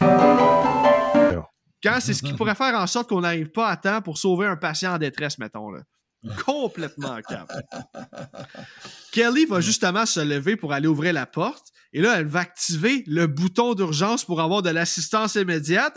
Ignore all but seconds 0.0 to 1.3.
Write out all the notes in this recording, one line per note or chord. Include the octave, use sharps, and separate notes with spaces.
E3 F#3 B3 G4 D5 D#5
B3 C4 D4 G#4
E2 B4 E5 G5 B5
C#2 C4 A5
D5 E5 F5 G5 C6
A#3 D4 D#4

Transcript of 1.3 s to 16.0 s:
Voyons. quand c'est ce qui pourrait faire en sorte qu'on n'arrive pas à temps pour sauver un patient en détresse, mettons. Là. Complètement cap. Kelly va justement se lever pour aller ouvrir la porte. Et là, elle va activer le bouton d'urgence pour avoir de l'assistance immédiate.